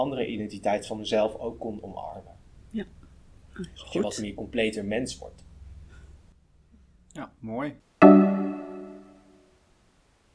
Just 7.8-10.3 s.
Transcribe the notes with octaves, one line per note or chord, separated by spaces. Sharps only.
G3 D4 F#4 D#5 E5